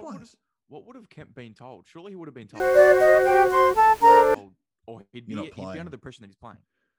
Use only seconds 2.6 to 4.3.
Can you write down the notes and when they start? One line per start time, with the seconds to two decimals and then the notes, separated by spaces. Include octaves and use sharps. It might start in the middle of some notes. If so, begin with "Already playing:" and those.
Already playing: F#4 C5
2.75 D5
2.99 D#5
3.24 G4 G5
3.50 C5 C6
3.75 A4 A5
4.01 D4 A4 A#4 C5 A#5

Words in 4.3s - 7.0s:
told, or he'd be, he'd be under the impression that he's playing.